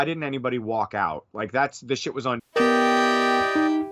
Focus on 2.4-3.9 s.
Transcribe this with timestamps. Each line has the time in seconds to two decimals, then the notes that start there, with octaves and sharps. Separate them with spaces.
2.56 B3 E4 G4 A#4 D5 D#5 G5
3.55 D#4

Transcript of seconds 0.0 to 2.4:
didn't anybody walk out? Like, that's this shit was on